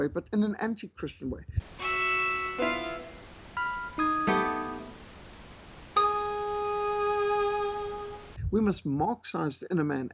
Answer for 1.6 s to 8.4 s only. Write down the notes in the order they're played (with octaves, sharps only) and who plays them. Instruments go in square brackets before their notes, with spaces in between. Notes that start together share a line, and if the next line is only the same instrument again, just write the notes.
[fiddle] F#4 E5
[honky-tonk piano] B3 E4 [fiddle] F4 F5
[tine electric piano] B5 F6
D#4 D#6 G#6
[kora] A3 B3 G4
[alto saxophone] G#4 [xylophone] D#6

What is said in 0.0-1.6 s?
way, but in an anti Christian way.